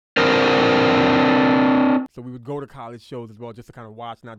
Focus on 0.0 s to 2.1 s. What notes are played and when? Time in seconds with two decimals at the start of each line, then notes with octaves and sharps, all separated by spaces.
0.17 C4 D4 A#4 C5